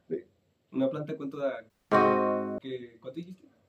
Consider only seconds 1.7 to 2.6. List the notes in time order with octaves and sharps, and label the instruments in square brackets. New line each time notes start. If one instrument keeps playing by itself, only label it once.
[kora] G#2 C4 F#4 D#5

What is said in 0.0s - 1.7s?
Sí. Una planta, ¿cuánto da?